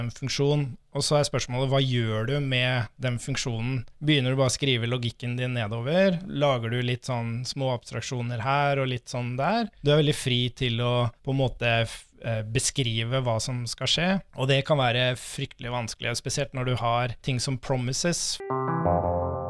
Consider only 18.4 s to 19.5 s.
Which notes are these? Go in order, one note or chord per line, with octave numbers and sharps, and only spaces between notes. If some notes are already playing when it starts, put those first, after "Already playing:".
Already playing: G4
C3
E3
F2
F2
C3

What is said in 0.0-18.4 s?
en funksjon. Og så er spørsmålet hva gjør du med den funksjonen? Begynner du bare å skrive logikken din nedover? Lager du litt sånn små abstraksjoner her og litt sånn der? Du er veldig fri til å på en måte beskrive hva som skal skje, og det kan være fryktelig vanskelig, spesielt når du har ting som promises,